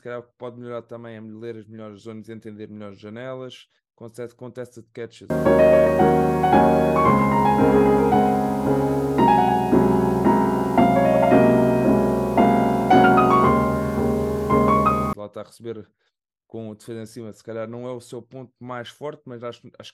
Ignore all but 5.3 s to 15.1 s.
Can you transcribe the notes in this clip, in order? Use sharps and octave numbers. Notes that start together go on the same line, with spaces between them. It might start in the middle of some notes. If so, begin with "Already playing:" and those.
Already playing: D#2 D#3 F#3 A#3 C#4 C5
D#2 D#3 F#3 A#3 C#4 C#5
D#5
C#5
D#5
D#2 D#3 F#3 A#3 C#4 F#5
F#5
D#2 D#3 F#3 A#3 C#4 G#5
C#6
C#2 C#3 G#3 C4 C6
C6
A#5
G#5
C#2 C#3 G#3 C4 A#4
G#4
G#4
A#4
C#2 C#3 G#3 C4 F#5
C#2 C#3 G#3 C4
C#2 C3 F#3 A#5
G#5
F#5
G#5
C#2 C3 F#3
C#2 C3 F#3 A#5
C#2 C3 F#3 F5
C#5
D#5
C#5
F5
C#2 C3 F#3 A#3 C#4 D#5
C#2 C3 F#3 A#3 C#4
C#2 C3 F#3 A#3 C#4 F5
C#2 C3 F#3 A#3 C#4 F#5
F6
D#6
C#6
D#2 C#3 G#3 C6
D#2 C#3 G#3
D#2 C#3 G#3 C6
C#6
D#6